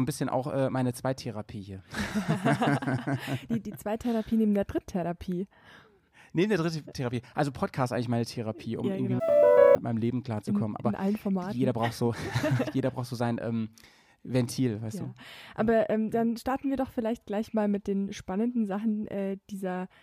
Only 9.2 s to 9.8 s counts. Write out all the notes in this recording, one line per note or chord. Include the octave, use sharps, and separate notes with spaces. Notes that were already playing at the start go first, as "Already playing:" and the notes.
Already playing: E5
D5
B4
C#5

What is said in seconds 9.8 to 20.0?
mit meinem Leben klarzukommen. In- in Aber allen Formaten. jeder braucht so, jeder braucht so sein ähm, Ventil, weißt Ja. du. Aber ähm, dann starten wir doch vielleicht gleich mal mit den spannenden Sachen äh, dieser,